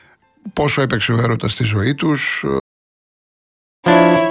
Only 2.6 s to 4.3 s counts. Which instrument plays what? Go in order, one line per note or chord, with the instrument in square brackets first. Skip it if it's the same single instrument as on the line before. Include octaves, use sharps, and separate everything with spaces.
[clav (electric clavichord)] F3 D4 [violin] E4 C#5